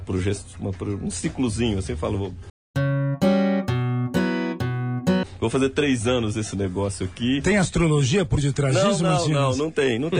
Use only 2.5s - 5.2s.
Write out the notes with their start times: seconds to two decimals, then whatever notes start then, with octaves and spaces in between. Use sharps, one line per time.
2.76 C#3
3.22 G3 C#4 F#4
3.68 B2
4.14 F#3 B3 E4
4.60 B2
5.07 F#3 B3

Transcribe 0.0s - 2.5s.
projeto, uma pro- um ciclozinho, assim, eu falo, vou,